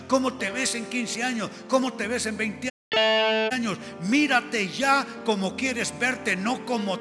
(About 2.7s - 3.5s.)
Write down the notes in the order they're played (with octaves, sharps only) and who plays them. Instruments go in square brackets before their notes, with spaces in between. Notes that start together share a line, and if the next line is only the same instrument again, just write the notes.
[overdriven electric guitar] A4 E5